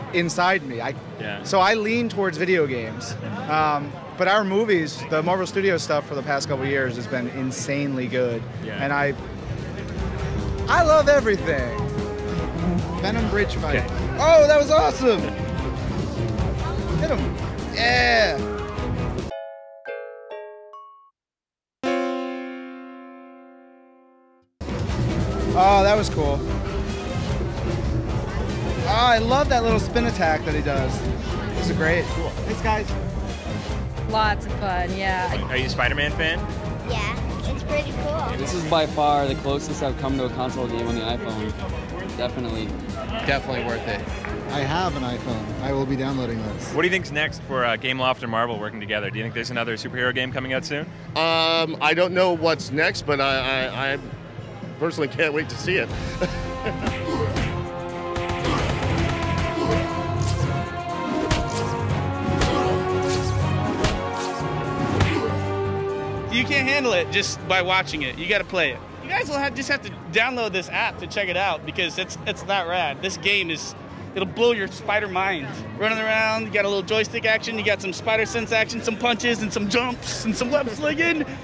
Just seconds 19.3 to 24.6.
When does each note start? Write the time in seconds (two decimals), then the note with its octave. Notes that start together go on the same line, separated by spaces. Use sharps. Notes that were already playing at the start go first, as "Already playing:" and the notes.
19.31 C#5 E5 G#5
19.85 A4 B4 C#5 E5 G#5 G6
20.30 G#4 D#5 A5
20.73 C#6
21.83 C4 F4 C#5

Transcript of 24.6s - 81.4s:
Oh, that was cool. Oh, I love that little spin attack that he does. This is great. Cool. Thanks, guys. Lots of fun, yeah. Are you a Spider-Man fan? Yeah, it's pretty cool. This is by far the closest I've come to a console game on the iPhone. Definitely. Definitely worth it. I have an iPhone. I will be downloading this. What do you think's next for uh, Gameloft and Marvel working together? Do you think there's another superhero game coming out soon? Um, I don't know what's next, but I, I, I personally can't wait to see it. handle it just by watching it. You got to play it. You guys will have, just have to download this app to check it out because it's it's that rad. This game is it'll blow your spider mind. Running around, you got a little joystick action, you got some spider sense action, some punches and some jumps and some web slinging.